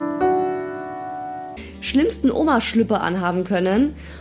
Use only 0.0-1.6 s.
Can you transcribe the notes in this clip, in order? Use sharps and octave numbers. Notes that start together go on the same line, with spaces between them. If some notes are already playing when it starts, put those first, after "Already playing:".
Already playing: D4 E4
F#4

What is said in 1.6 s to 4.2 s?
schlimmsten Oma-Schlüpper anhaben können